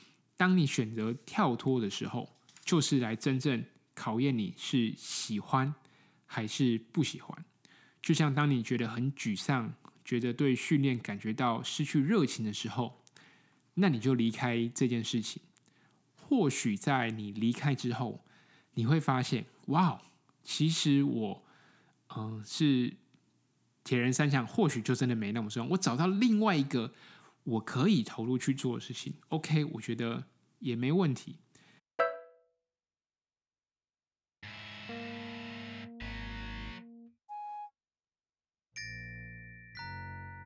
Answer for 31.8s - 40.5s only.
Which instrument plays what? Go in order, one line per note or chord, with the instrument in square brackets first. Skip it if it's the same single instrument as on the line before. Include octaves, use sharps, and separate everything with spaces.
[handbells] B4 C#5 E5 E6 G6
[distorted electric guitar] G#2 E4
[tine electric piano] A#3
[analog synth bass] G#1 [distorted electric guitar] F#3 B4
[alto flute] G#5
[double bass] A#1 [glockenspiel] A6 A#6 D7
[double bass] F#1 [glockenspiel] A#5 F#6 B6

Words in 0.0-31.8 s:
当你选择跳脱的时候，就是来真正。考验你是喜欢还是不喜欢，就像当你觉得很沮丧，觉得对训练感觉到失去热情的时候，那你就离开这件事情。或许在你离开之后，你会发现，哇，其实我，嗯、是铁人三项，或许就真的没那么重要。我找到另外一个 我可以投入去做的事情，OK，我觉得 也没问题。